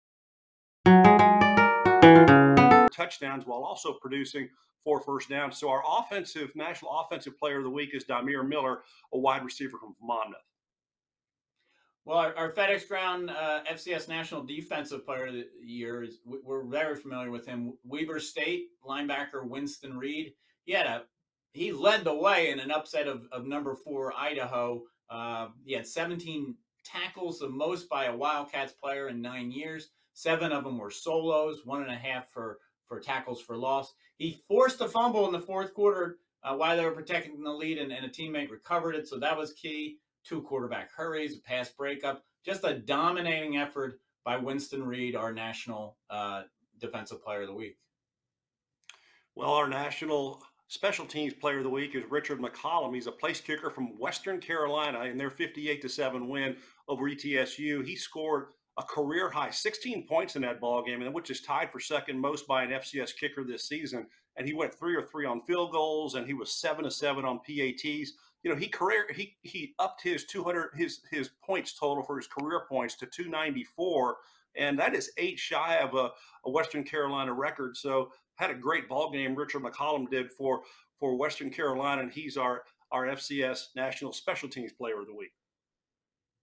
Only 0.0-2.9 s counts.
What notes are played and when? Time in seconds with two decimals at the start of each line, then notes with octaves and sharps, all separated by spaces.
0.86 F#3
1.04 G#3
1.19 G#3
1.41 D5
1.57 A#4
1.85 F#4
2.02 E3
2.15 F4
2.28 C#3
2.57 B3
2.71 A4